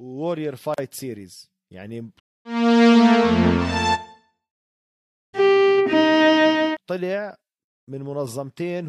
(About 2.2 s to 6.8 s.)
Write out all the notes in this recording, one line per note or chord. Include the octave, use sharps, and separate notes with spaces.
A#3
A3
F2
A5
G4
D#4